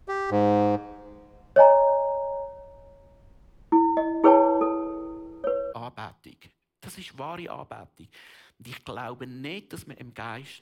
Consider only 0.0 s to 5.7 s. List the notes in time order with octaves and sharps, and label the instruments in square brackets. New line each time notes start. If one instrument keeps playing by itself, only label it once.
[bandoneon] G4
G#2
[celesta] C#5 D#5 G#5 A#5
[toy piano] E4
D#5
E4 G#4 B4 C#5 G5 A5
A4
B4 C#5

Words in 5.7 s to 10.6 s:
Anbetung. Das ist wahre Anbetung. Und ich glaube nicht, dass man im Geist,